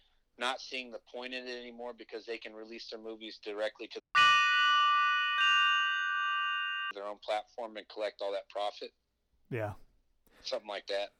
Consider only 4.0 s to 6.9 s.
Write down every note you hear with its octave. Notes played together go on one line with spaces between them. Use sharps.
D6 F#6 A#6 B6 D#7 F#7
G6 F7